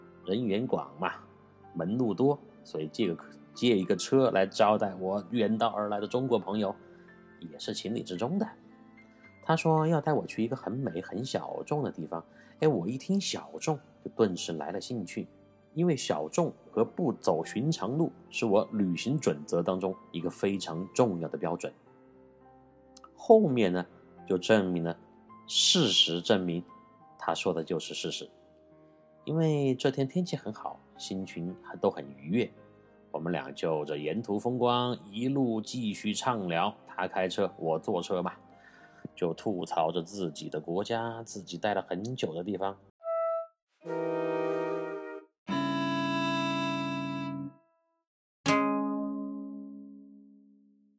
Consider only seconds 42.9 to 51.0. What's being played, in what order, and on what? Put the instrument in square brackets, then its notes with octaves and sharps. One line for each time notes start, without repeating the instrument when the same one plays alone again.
[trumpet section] E5
[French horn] E3 [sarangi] D#4 [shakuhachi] G4 [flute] A#4
[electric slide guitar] G2 C#3 [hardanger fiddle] E4
[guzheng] G#3 C#4